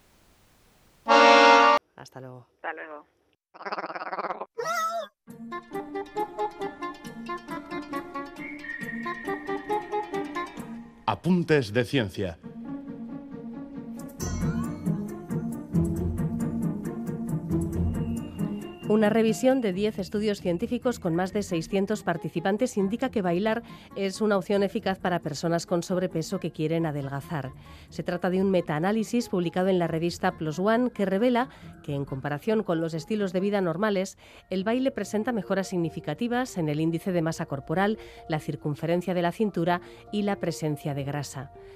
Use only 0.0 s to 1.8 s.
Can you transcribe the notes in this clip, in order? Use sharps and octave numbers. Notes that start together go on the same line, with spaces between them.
A#3 C#4 D4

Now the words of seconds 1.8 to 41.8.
Hasta luego. Hasta luego. Apuntes de ciencia. Una revisión de 10 estudios científicos con más de 600 participantes indica que bailar es una opción eficaz para personas con sobrepeso que quieren adelgazar. Se trata de un metaanálisis publicado en la revista Plus One que revela que, en comparación con los estilos de vida normales, el baile presenta mejoras significativas en el índice de masa corporal, la circunferencia de la cintura y la presencia de grasa.